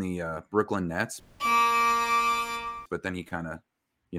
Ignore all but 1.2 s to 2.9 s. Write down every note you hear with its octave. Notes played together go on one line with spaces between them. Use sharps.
A#3 D6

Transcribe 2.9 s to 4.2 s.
But then he kind of, you